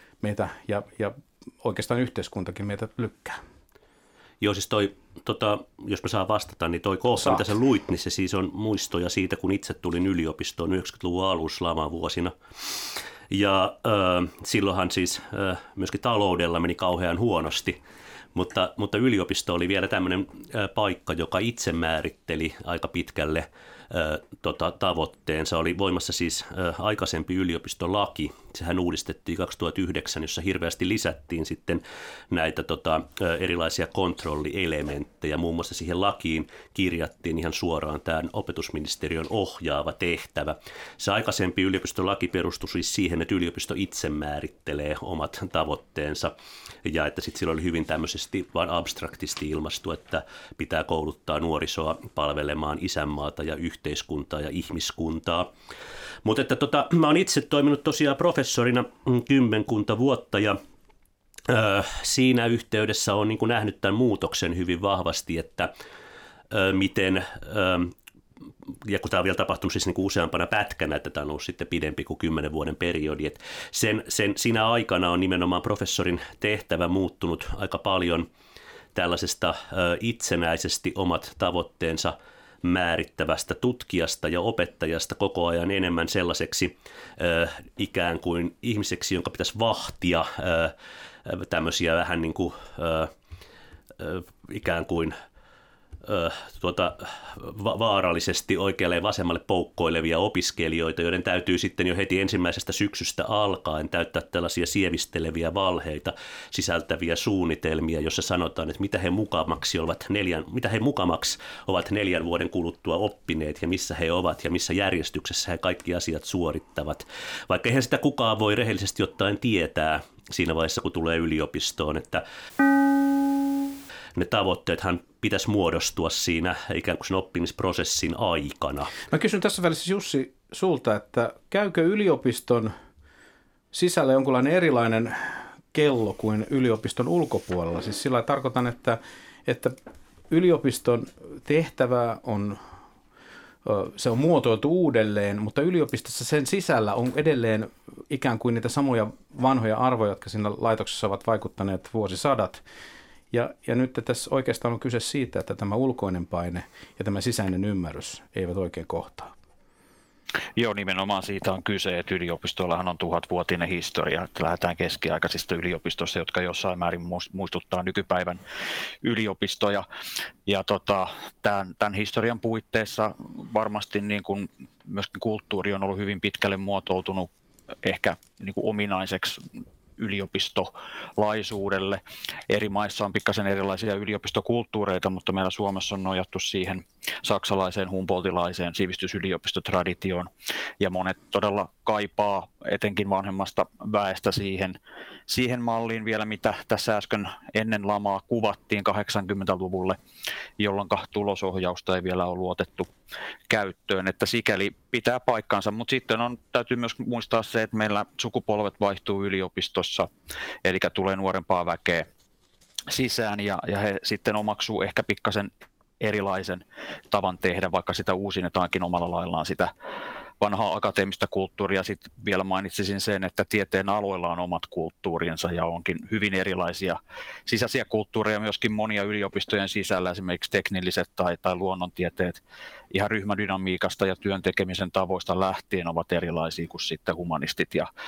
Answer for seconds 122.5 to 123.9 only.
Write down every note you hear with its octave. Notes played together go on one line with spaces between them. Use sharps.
C#4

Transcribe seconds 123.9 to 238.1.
ne tavoitteethan pitäisi muodostua siinä ikään kuin sen oppimisprosessin aikana. Mä kysyn tässä välissä Jussi sulta, että käykö yliopiston sisällä jonkunlainen erilainen kello kuin yliopiston ulkopuolella? Siis sillä tarkoitan, että, että yliopiston tehtävä on se on muotoiltu uudelleen, mutta yliopistossa sen sisällä on edelleen ikään kuin niitä samoja vanhoja arvoja, jotka siinä laitoksessa ovat vaikuttaneet vuosisadat. Ja, ja nyt tässä oikeastaan on kyse siitä, että tämä ulkoinen paine ja tämä sisäinen ymmärrys eivät oikein kohtaa. Joo, nimenomaan siitä on kyse, että yliopistollahan on tuhatvuotinen historia, että lähdetään keskiaikaisista yliopistoista, jotka jossain määrin muistuttaa nykypäivän yliopistoja. Ja tota, tämän, tämän historian puitteissa varmasti niin kuin myöskin kulttuuri on ollut hyvin pitkälle muotoutunut ehkä niin kuin ominaiseksi yliopistolaisuudelle. Eri maissa on pikkasen erilaisia yliopistokulttuureita, mutta meillä Suomessa on nojattu siihen saksalaiseen humboldtilaiseen sivistysyliopistotraditioon. Ja monet todella kaipaa etenkin vanhemmasta väestä siihen, siihen malliin vielä, mitä tässä äsken ennen lamaa kuvattiin 80-luvulle, jolloin tulosohjausta ei vielä ole luotettu käyttöön, että sikäli pitää paikkansa, mutta sitten on, täytyy myös muistaa se, että meillä sukupolvet vaihtuu yliopistossa, eli tulee nuorempaa väkeä sisään ja, ja he sitten omaksuu ehkä pikkasen erilaisen tavan tehdä, vaikka sitä uusinnetaankin omalla laillaan sitä vanhaa akateemista kulttuuria. Sitten vielä mainitsisin sen, että tieteen aloilla on omat kulttuurinsa ja onkin hyvin erilaisia sisäisiä kulttuureja myöskin monia yliopistojen sisällä, esimerkiksi teknilliset tai, tai luonnontieteet ihan ryhmädynamiikasta ja työn tekemisen tavoista lähtien ovat erilaisia kuin sitten humanistit ja